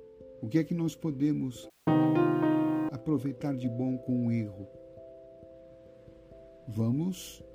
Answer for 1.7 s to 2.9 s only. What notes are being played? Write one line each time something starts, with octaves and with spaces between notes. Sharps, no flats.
C3 D#3 B3 D#4
F4
D#4